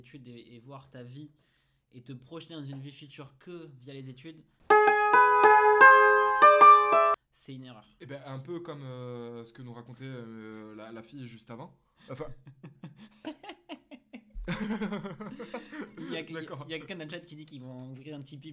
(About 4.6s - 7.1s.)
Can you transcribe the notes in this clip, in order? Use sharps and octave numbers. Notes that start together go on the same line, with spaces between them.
G#4
G#5
B4
G#4
C5
D5
D6
E5